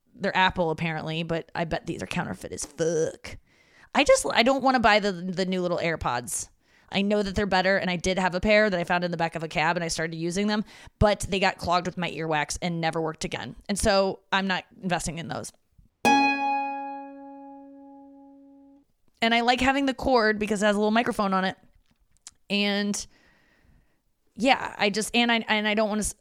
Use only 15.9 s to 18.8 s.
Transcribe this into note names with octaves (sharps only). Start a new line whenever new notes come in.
C#4 G#5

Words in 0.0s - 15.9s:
they're Apple apparently, but I bet these are counterfeit as fuck. I just I don't want to buy the the new little AirPods. I know that they're better, and I did have a pair that I found in the back of a cab, and I started using them, but they got clogged with my earwax and never worked again. And so I'm not investing in those.